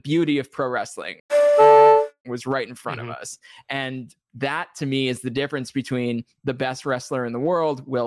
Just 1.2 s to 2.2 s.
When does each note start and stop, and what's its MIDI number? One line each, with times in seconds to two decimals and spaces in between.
1.32 1.99 74
1.58 1.99 69